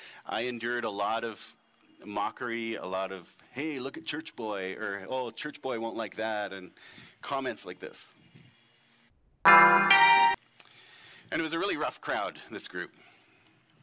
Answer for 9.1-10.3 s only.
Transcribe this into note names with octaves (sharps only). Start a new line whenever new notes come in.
E3 G3 F4
G4 G5 A#5